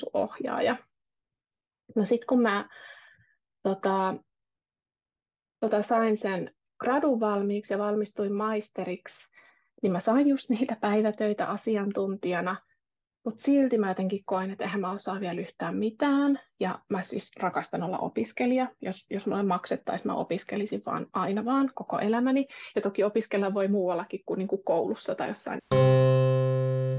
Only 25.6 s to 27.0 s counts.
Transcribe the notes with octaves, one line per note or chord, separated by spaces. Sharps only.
C3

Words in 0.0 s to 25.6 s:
sun ohjaaja. No sitten kun mä tota, tota, sain sen gradun valmiiksi ja valmistuin maisteriksi, niin mä sain just niitä päivätöitä asiantuntijana, mutta silti mä jotenkin koin, että eihän mä osaa vielä yhtään mitään. Ja mä siis rakastan olla opiskelija. Jos, jos mulle maksettaisiin, mä opiskelisin vaan aina vaan koko elämäni. Ja toki opiskella voi muuallakin kuin, niin kuin koulussa tai jossain